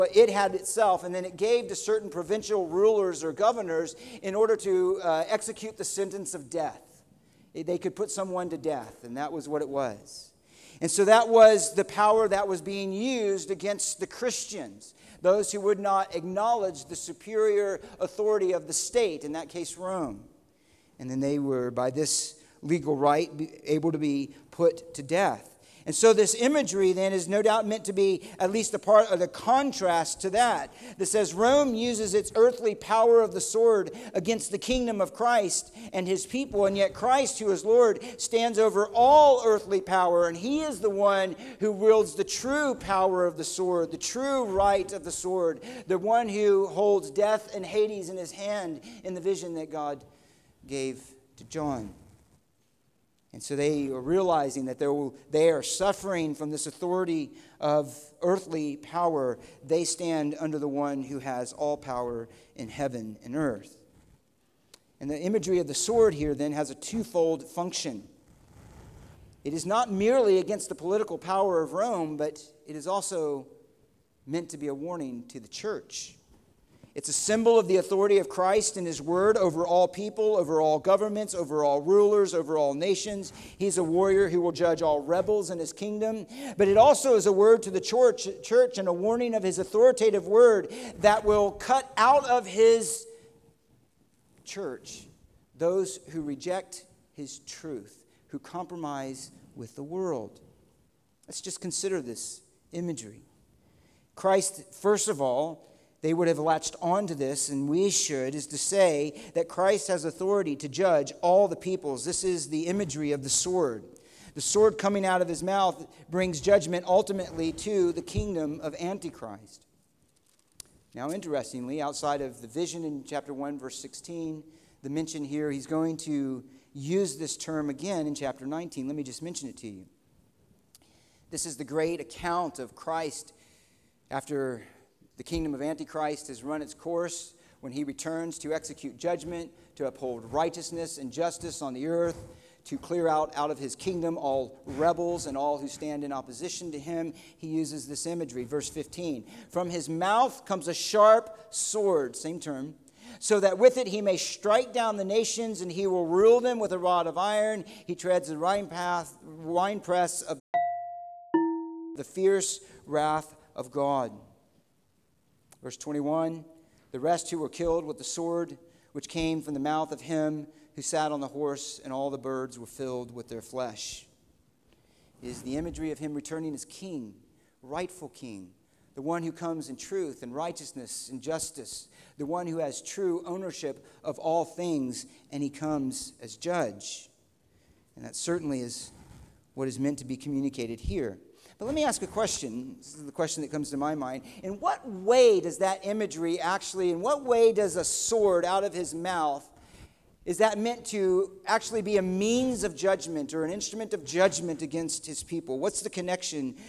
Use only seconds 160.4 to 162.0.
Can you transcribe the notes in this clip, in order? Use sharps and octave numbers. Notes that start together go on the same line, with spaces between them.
F5
E4